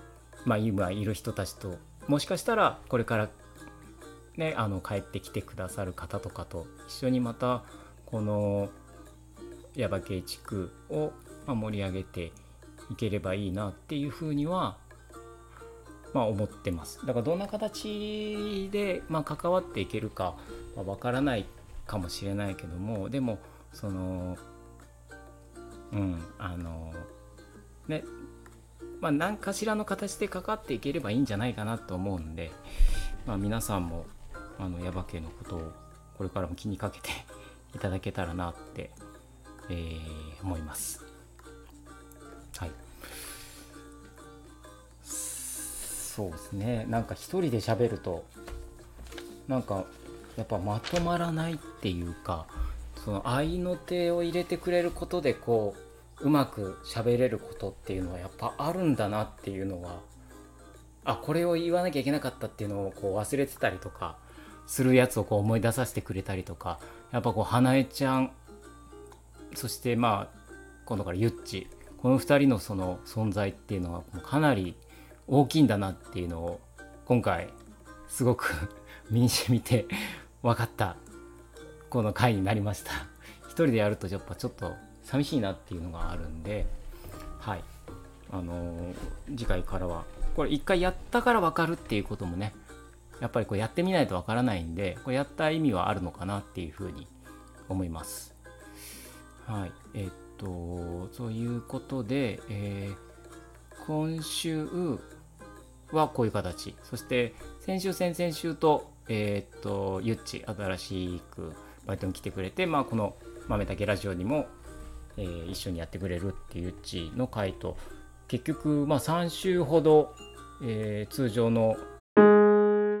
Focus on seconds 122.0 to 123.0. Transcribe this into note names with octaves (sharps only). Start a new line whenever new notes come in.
G#3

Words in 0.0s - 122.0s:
まあ、今いる人たちともしかしたらこれからねあの帰ってきてくださる方とかと一緒にまたこの耶馬渓地区を盛り上げていければいいなっていうふうにはまあ、思ってます。だからどんな形で、まあ、関わっていけるかわ、まあ、からないかもしれないけどもでもそのうんあのねまあ何かしらの形で関わっていければいいんじゃないかなと思うんで、まあ、皆さんもあの耶馬渓のことをこれからも気にかけていただけたらなって、えー、思います。そうですね。なんか一人で喋るとなんかやっぱまとまらないっていうかその合いの手を入れてくれることでこううまく喋れることっていうのはやっぱあるんだなっていうのはあこれを言わなきゃいけなかったっていうのをこう忘れてたりとかするやつをこう思い出させてくれたりとかやっぱこう花江ちゃんそしてまあ 今度からゆっちこの2人のその存在っていうのはかなり 大きいんだなっていうのを今回すごく身に染みて分かったこの回になりました。一人でやるとやっぱちょっと寂しいなっていうのがあるんではい。あの次回からはこれ一回やったから分かるっていうこともねやっぱりこうやってみないと分からないんでこれやった意味はあるのかなっていうふうに思います。はい。えー、っとそういうことで、えー、今週はこういう形そして先週先々週とえー、っとゆっち新しくバイトに来てくれてまあこの豆だけラジオにもえー、一緒にやってくれるっていううちの回と 結局まあ3週ほど、えー、通常の、